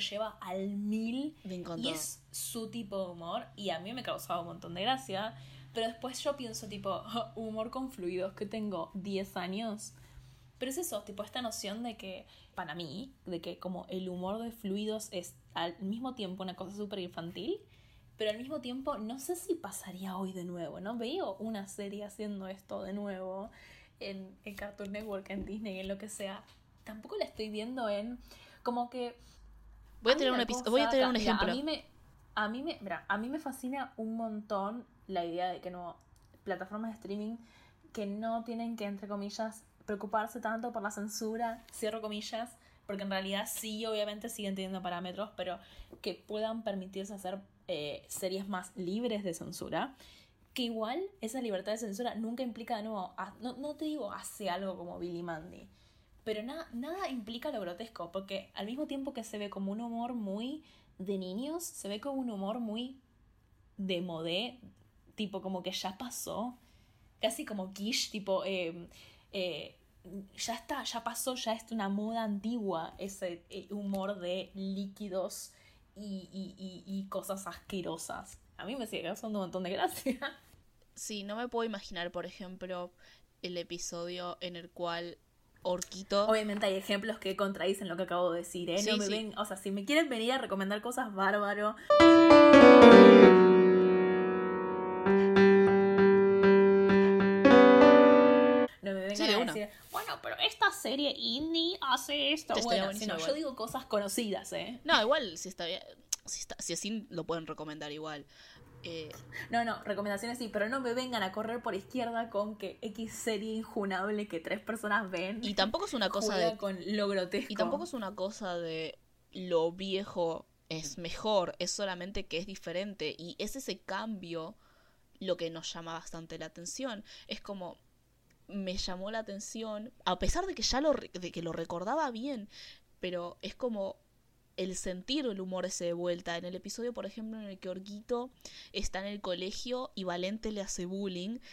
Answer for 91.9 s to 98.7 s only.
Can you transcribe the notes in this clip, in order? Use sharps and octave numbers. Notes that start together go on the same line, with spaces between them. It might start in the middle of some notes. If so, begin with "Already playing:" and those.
Already playing: D5
E4
D4
C#4
B3
A#3
G3
F#3
G3
G3
G3
G3
G3
G3
G3
C#4
B3
D4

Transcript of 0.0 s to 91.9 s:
lleva al mil Me y es su tipo de humor y a mí me causaba un montón de gracia, pero después yo pienso tipo, humor con fluidos, que tengo 10 años. Pero es eso, tipo esta noción de que, para mí, de que como el humor de fluidos es al mismo tiempo una cosa súper infantil, pero al mismo tiempo no sé si pasaría hoy de nuevo, ¿no? Veo una serie haciendo esto de nuevo en, en Cartoon Network, en Disney, en lo que sea. Tampoco la estoy viendo en como que... Voy a tener un, una cosa voy a tener un mira, ejemplo. a mí me, a mí me, mira, a mí me fascina un montón la idea de que no plataformas de streaming que no tienen que entre comillas preocuparse tanto por la censura, cierro comillas, porque en realidad sí, obviamente siguen teniendo parámetros, pero que puedan permitirse hacer eh, series más libres de censura. Que igual esa libertad de censura nunca implica de nuevo, no, no te digo hace algo como Billy Mandy, pero nada, nada implica lo grotesco, porque al mismo tiempo que se ve como un humor muy de niños, se ve como un humor muy de modé, tipo como que ya pasó, casi como quiche, tipo, eh, eh, ya está, ya pasó, ya es una moda antigua ese eh, humor de líquidos y, y- y- y cosas asquerosas. A mí me sigue causando un montón de gracia. Sí, no me puedo imaginar, por ejemplo, el episodio en el cual Orquito... Obviamente hay ejemplos que contradicen lo que acabo de decir, ¿eh? Sí, no me sí. ven, o sea, si me quieren venir a recomendar cosas bárbaro,